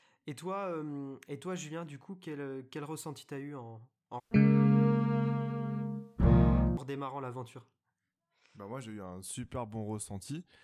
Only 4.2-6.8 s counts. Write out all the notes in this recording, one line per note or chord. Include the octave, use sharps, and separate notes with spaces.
C#3 G#3 A#3
C2 A#2 D#3 F3 G#3